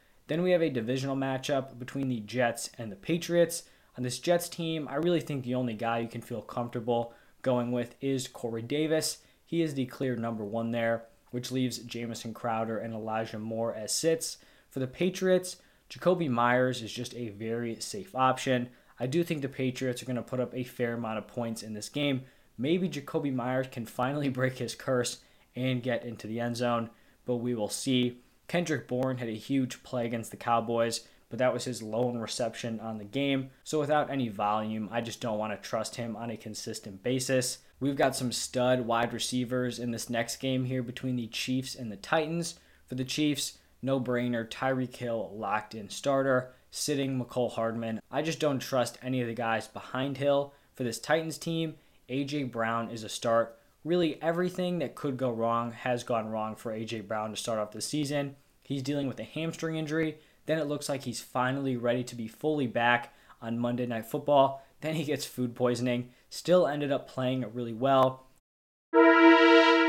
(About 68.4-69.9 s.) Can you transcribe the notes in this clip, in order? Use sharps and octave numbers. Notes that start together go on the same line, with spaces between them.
E4 A#4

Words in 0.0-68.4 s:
Then we have a divisional matchup between the Jets and the Patriots. On this Jets team, I really think the only guy you can feel comfortable going with is Corey Davis. He is the clear number one there which leaves Jamison Crowder and Elijah Moore as sits. For the Patriots, Jakobi Meyers is just a very safe option. I do think the Patriots are going to put up a fair amount of points in this game. Maybe Jakobi Meyers can finally break his curse and get into the end zone, but we will see. Kendrick Bourne had a huge play against the Cowboys, but that was his lone reception on the game. So without any volume, I just don't want to trust him on a consistent basis. We've got some stud wide receivers in this next game here between the Chiefs and the Titans. For the Chiefs, no brainer, Tyreek Hill locked in starter, sitting Mecole Hardman. I just don't trust any of the guys behind Hill. For this Titans team, A.J. Brown is a start. Really, everything that could go wrong has gone wrong for A.J. Brown to start off the season. He's dealing with a hamstring injury. Then it looks like he's finally ready to be fully back on Monday Night Football. Then he gets food poisoning. Still ended up playing really well.